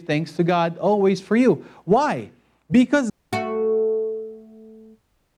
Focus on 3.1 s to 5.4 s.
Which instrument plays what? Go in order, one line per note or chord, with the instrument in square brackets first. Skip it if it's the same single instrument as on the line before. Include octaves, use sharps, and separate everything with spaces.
[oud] A3 F#4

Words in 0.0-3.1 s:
thanks to God always for you. Why? Because